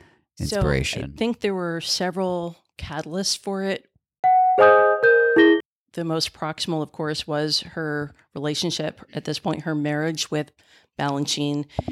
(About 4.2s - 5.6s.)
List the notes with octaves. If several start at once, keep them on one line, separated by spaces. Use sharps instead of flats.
F#5
G#4 C5 D#5 G#5 D#6 G6
A#4 G6
E4 G#4 A#6 G7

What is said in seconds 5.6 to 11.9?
The most proximal, of course, was her relationship at this point, her marriage with Balanchine